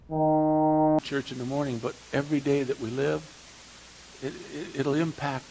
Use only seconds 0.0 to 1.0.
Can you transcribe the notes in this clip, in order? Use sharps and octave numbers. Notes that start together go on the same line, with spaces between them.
D#3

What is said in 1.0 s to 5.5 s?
church in the morning, but every day that we live. It, it, it'll impact